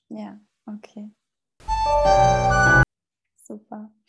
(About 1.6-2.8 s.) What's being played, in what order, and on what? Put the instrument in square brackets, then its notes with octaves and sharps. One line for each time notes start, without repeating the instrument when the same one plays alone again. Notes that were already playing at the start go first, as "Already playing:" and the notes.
[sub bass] F#1 [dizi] A5
[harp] D5
[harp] B1 [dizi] G5
[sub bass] A1 [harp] D6 [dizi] F#6
[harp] C3 E4 G#5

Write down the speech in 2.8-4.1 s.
Super.